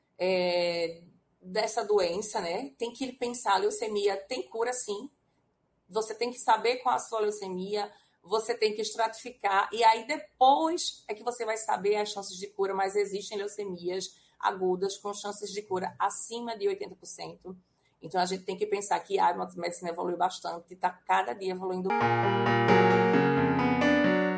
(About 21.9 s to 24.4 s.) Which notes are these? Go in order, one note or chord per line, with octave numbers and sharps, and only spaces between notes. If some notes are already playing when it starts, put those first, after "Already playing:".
Already playing: A#3 G#4 A#4
A#2
G3
A#2
F#3 G#4 A#4
A#3
C#3
F2
B3
D4
F#3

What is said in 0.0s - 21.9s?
é, dessa doença, né? Tem que pensar, a leucemia tem cura sim, você tem que saber qual a sua leucemia, você tem que estratificar, e aí depois é que você vai saber as chances de cura, mas existem leucemias agudas com chances de cura acima de 80%. Então a gente tem que pensar que a medicina evoluiu bastante, está cada dia evoluindo